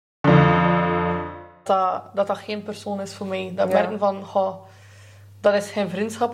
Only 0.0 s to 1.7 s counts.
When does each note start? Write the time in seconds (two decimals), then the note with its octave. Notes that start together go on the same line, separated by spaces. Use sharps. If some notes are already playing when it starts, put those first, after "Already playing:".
0.24 F2 D3